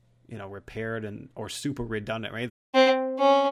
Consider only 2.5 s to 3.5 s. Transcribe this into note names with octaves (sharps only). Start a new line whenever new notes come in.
C4
C#4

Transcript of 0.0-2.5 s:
you know repaired and or super redundant, right?